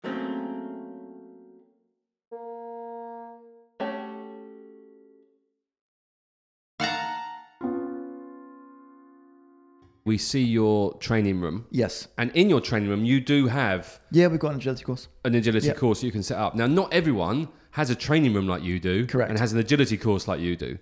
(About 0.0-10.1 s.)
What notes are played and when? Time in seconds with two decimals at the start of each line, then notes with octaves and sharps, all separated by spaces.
0.04 F#3 A3 A#3 C4 C#4 G#4
2.32 A#3
3.80 A3 C#4 F#4 G4 C#5
6.80 F5 F#5 A5 A#5
7.61 B3 C#4 F4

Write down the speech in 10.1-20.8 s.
we see your training room. Yes. And in your training room, you do have Yeah, we've got an agility course. an agility Yeah. course you can set up. Now, not everyone has a training room like you do, Correct. and has an agility course like you do.